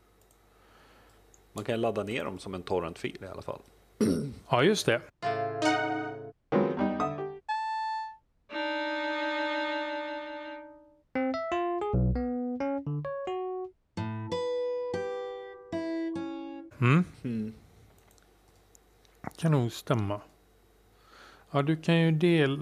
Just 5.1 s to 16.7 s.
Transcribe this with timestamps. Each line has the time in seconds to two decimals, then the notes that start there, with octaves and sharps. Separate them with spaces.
5.22 A2 C#3 F4
5.62 D#4 F#5
6.52 D#3 F3 F#3 G#3 B3 C4
6.77 E2 G3 D#4
7.00 D3 A4 E5 D#6
7.18 G4
7.49 A5
8.51 D4 D#4
11.15 C4
11.34 E5
11.52 F4
11.81 G#4
11.94 B1
12.15 B3
12.60 C#4
12.87 D3
13.05 C#5
13.27 F#4
13.97 A2
14.32 B4
14.94 G4
15.72 E4
16.15 C#4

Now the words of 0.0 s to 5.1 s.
Man kan ladda ner dem som en torrentfil i alla fall. Ja, just det.